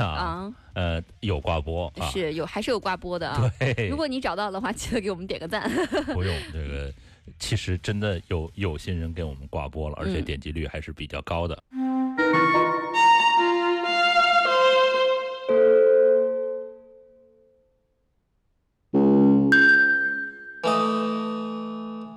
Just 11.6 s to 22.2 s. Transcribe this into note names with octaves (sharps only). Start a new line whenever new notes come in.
C4
D#4 A#4 B4
E3 C#6 A6
F4 D#5 A#5
A#5
F4
F5
C5
A#3 A4 C5
C#2
G6
E3 A3 D#5